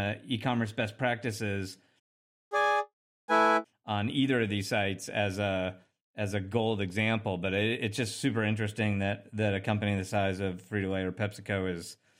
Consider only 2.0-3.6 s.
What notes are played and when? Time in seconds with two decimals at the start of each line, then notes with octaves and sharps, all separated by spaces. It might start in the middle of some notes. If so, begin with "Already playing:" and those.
2.53 G#4 D5 G#5
3.29 A3 E4 B4 E5 G#5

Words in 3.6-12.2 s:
on either of these sites as a as a gold example. But it, it's just super interesting that that a company the size of Frito Lay or PepsiCo is